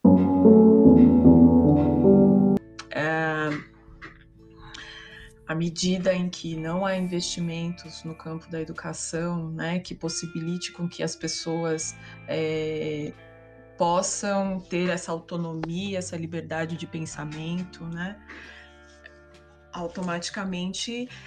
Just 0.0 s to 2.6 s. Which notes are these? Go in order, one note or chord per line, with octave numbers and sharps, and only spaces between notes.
F#2
A3
E2
E2
D3
G3